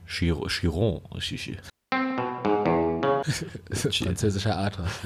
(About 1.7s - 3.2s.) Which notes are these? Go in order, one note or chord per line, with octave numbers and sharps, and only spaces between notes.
C4
B2
G#2
E2
C#3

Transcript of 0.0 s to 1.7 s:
Chiron. Chiron.